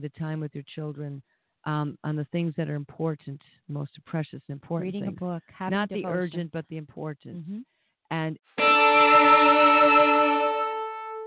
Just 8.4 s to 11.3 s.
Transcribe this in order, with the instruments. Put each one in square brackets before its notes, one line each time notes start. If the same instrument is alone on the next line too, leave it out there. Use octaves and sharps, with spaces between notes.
[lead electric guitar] D4 [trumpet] A4 [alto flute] D5 [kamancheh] A#5 E6